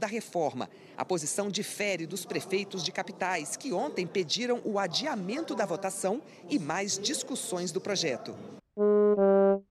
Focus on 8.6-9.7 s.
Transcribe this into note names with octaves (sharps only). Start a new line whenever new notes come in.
G#3
G3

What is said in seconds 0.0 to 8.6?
da reforma. A posição difere dos prefeitos de capitais, que ontem pediram o adiamento da votação e mais discussões do projeto.